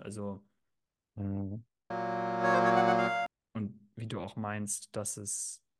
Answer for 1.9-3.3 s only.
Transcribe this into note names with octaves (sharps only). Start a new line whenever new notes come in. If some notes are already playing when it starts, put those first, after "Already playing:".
Already playing: A#2 F#3 A#3
C#5
C5
C#5
F#5
F#5
F5